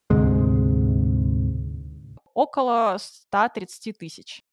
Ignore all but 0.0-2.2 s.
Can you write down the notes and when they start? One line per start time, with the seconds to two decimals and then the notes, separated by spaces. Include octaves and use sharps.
0.10 D2 G#2 C3 G#3